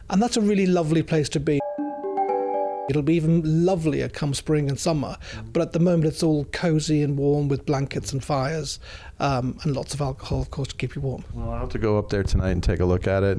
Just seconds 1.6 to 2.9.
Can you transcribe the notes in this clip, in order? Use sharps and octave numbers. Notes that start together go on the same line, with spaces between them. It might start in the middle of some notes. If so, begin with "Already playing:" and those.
Already playing: D5 G#5
D4
G4
G5
B4 G#5
D5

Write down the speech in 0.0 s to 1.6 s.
and that's a really lovely place to be.